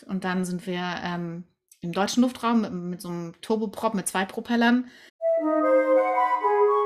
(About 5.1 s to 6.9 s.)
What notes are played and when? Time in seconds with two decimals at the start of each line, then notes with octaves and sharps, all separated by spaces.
5.22 E5
5.40 D#4
5.62 C5
5.96 F#5
6.15 B5
6.42 G#4
6.67 C#6